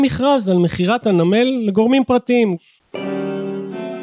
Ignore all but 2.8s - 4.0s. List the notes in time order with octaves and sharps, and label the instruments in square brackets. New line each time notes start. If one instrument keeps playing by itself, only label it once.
[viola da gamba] D#3 F#3 C#4 [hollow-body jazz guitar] G3 D5
[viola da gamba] F#3 A3 C4